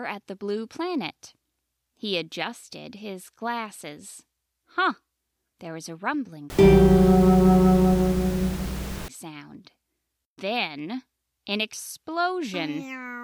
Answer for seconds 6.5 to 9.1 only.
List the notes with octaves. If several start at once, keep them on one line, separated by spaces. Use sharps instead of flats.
B1 D#3 F#3 G3 G4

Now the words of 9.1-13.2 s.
sound. Then, an explosion.